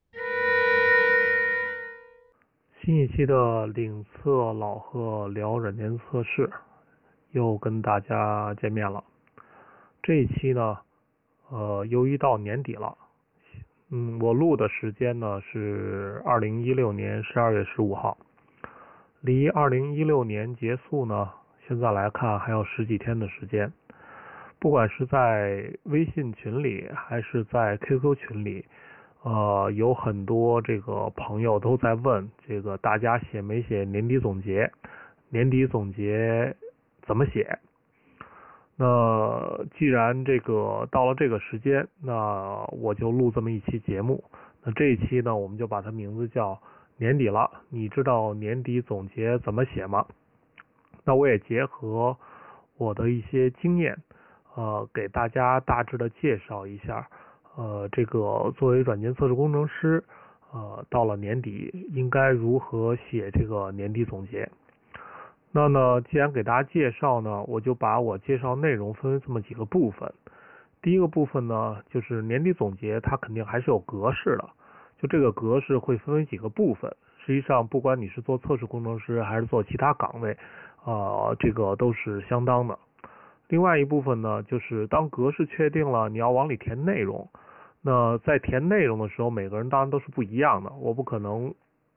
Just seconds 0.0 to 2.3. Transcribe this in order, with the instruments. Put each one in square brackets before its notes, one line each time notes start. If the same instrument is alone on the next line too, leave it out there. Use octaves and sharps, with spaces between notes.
[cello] A#4 B4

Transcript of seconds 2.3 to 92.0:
新一期的领测老贺聊软件测试又跟大家见面了。这一期呢，呃，由于到年底了，嗯，我录的时间呢是二零一六年十二月十五号，离二零一六年结束呢，现在来看还有十几天的时间。不管是在微信群里还是在 QQ 群里。呃，有很多这个朋友都在问，这个大家写没写年底总结？年底总结怎么写？那既然这个到了这个时间，那我就录这么一期节目。那这一期呢，我们就把它名字叫年底了，你知道年底总结怎么写吗？那我也结合我的一些经验，呃，给大家大致的介绍一下。呃，这个作为软件测试工程师，呃，到了年底应该如何写这个年底总结？那呢，既然给大家介绍呢，我就把我介绍内容分为这么几个部分。第一个部分呢，就是年底总结，它肯定还是有格式的，就这个格式会分为几个部分。实际上，不管你是做测试工程师还是做其他岗位，啊，这个都是相当的。另外一部分呢，就是当格式确定了，你要往里填内容。那在填内容的时候，每个人当然都是不一样的，我不可能